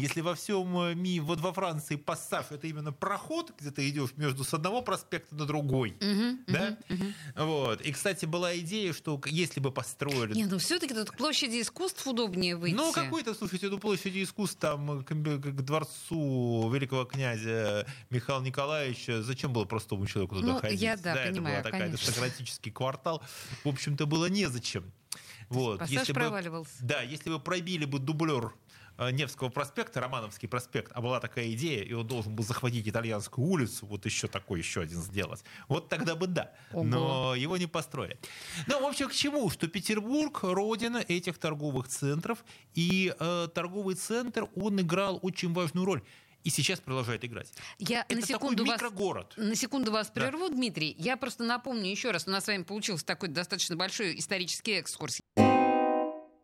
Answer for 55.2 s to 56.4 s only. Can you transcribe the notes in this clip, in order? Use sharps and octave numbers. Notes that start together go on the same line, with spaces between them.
B3 C4 D#4 F#4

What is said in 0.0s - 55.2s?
Если во всем э, мире, вот во Франции пассаж это именно проход, где ты идешь между с одного проспекта на другой. Угу, да? Угу, угу. Вот. И, кстати, была идея, что если бы построили... Не, ну все-таки тут площади искусств удобнее выйти. Ну, какой-то, слушайте, ну, площади искусств там к, к дворцу великого князя Михаила Николаевича, зачем было простому человеку туда ну, ходить? Я, да, да понимаю, это был такой аристократический квартал. В общем-то, было незачем. Вот. Пассаж если проваливался. Бы, да, если бы пробили бы дублер э, Невского проспекта, Романовский проспект, а была такая идея, и он должен был захватить итальянскую улицу, вот еще такой еще один сделать. Вот тогда бы да. Ого. Но его не построили. Ну, в общем, к чему? Что Петербург— родина этих торговых центров, и э, торговый центр, он играл очень важную роль и сейчас продолжает играть. Я Это на секунду такой микрогород. Вас, на секунду вас прерву, да. Дмитрий. Я просто напомню еще раз, у нас с вами получился такой достаточно большой исторический экскурс.